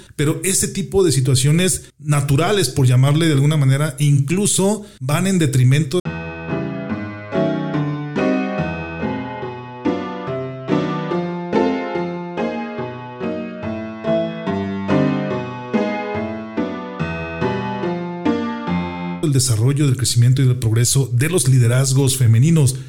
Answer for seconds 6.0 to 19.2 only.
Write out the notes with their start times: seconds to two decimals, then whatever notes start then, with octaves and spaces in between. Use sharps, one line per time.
6.05 E2
6.48 C#3 E3 G3
6.89 G#2
7.32 D#3 F#3 A3 C#4
7.74 D3
8.16 G3 C4 D#4 F#4
8.58 E2
9.00 B2 G#3 C4
9.42 B2
9.85 F#3 B3 D4 F4
10.27 C3
10.68 D#3 F#3 B3 D4
11.11 F3
11.53 G#3 C4 F4 A4
11.95 F3
12.37 A#3 D#4 G#4 C5
12.78 B2
13.20 F#3 A#3 D#4
13.63 A2
14.04 E3 A3
14.47 G2
14.88 D3 G3 C4 D#4
15.30 B2
15.74 G#3 B3 D#4 G#4
16.14 A2
16.57 F#3 B3 D4
17.00 E2
17.41 B2 G3
17.83 F3
18.25 A#3 D4
18.67 F2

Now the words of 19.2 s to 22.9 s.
del desarrollo, del crecimiento y del progreso de los liderazgos femeninos.